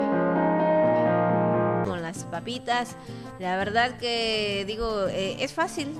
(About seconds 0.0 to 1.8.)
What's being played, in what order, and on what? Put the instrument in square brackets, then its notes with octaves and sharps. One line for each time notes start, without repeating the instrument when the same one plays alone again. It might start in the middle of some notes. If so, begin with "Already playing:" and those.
Already playing: [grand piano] G#3 A#3 [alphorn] C#4
[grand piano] F3
D#4
D#4
[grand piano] A#2 [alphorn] A#3
[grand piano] F3
[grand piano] A#2 [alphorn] G#3
[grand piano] F3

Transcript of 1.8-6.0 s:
con las papitas. La verdad que digo, eh, es fácil.